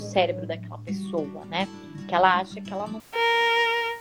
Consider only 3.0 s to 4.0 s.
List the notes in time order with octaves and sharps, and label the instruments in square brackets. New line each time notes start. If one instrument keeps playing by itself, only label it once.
[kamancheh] A#4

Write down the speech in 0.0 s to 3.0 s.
cérebro daquela pessoa, né? Que ela acha que ela não